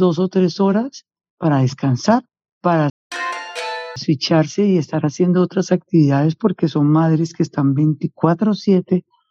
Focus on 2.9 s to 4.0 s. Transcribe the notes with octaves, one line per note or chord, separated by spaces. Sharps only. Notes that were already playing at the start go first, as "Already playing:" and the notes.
F4 F#4 C5
F5 A5
B4 E5 G#5 A5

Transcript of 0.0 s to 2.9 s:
dos o tres horas para descansar, para